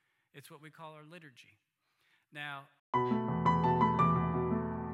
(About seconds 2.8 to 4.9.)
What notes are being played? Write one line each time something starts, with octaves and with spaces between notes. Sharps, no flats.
B2 B5
A3
E2
E2 B5
B2 A5
A3 B5
E2 D6
E2
B2
A3